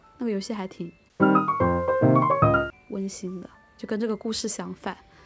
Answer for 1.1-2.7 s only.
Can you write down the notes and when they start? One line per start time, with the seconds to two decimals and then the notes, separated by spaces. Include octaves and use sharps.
1.20 D#3 G3 C4 F6
1.35 D#6
1.48 C#6
1.60 F2 C5 C6
1.88 C5 C6
2.01 C3 D#3 A#3
2.15 C#6
2.22 C6
2.30 C#5 C#6
2.42 C#2 D#5 D#6
2.54 F6